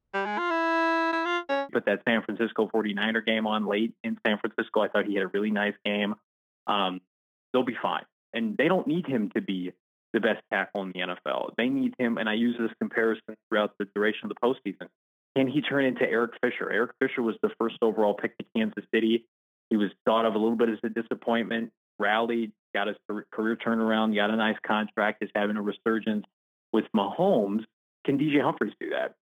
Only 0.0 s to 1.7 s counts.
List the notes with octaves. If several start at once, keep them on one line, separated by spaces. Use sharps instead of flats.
G3
G#3
F4
E4
E4
F4
C#4